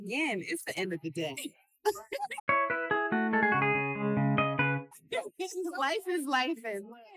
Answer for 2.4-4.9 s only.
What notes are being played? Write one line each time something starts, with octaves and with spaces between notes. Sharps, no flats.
E4 C#5
E4 B4
E4 G#4
A3 F#4
G#3 A4
G#4
C#3 F#4
G#4
C#3
G#3
C#3
C#3 D#5
C#3 B4